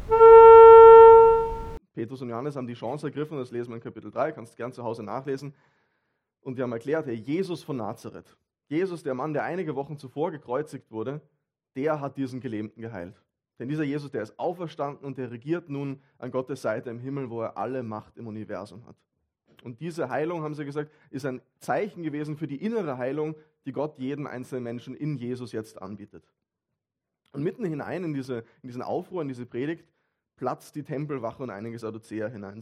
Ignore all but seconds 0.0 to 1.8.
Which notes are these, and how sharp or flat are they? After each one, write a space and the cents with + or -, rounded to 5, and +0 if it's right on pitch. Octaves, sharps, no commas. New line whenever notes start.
A#4 -45